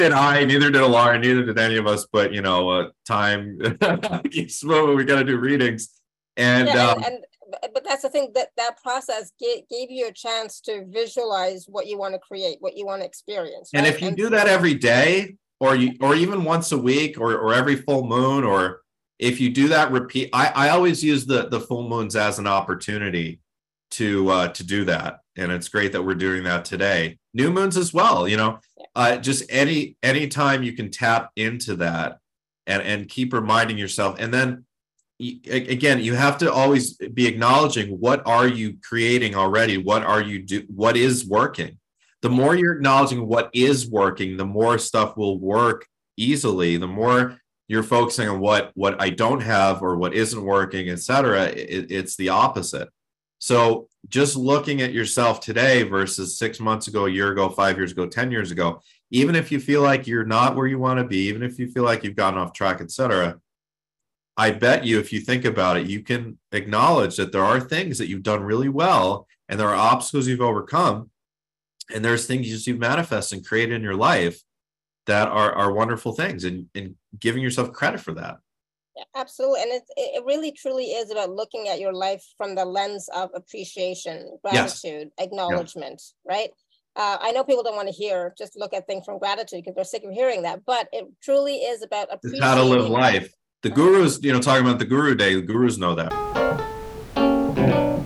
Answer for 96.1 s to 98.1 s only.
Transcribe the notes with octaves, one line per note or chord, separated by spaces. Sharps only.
G#4
C4 A#4 C#5 D5 F5
A4
A#3 C#4 G4 A4
C#2 C3 E3 F#3
B2 F#3 D4